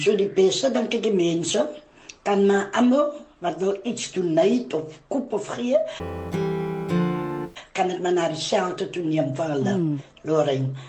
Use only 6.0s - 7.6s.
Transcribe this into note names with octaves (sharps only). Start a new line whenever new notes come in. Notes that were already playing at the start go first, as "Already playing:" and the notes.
Already playing: F2 E3 G3
F2 E3 G3
D2 D3 F3 A#3 D4